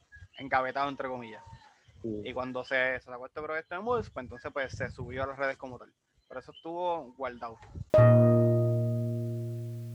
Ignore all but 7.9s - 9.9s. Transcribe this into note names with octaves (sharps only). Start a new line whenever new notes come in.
A#2 D#5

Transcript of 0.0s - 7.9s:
engavetado entre comillas. Y cuando se, se sacó este proyecto de pues entonces pues se subió a las redes como tal. Pero eso estuvo guardado.